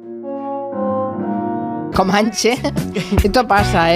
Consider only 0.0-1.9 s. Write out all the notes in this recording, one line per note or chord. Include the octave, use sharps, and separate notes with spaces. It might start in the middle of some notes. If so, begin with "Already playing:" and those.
Already playing: A#2
C#4
G#2 C4
G#2
A#2
G2
G#2 A#3
A#2
C3
D#3
D#3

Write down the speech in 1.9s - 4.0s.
Comanche. Esto pasa,